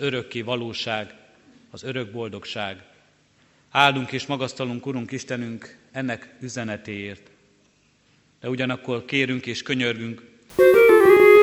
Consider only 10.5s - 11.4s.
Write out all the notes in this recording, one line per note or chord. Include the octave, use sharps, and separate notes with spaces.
F#4 C5
G4 A#4
F4 A4
G4
F#4 G#4
F#4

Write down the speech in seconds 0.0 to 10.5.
örökké valóság, az örök boldogság. Áldunk és magasztalunk, Urunk Istenünk, ennek üzenetéért. De ugyanakkor kérünk és könyörgünk,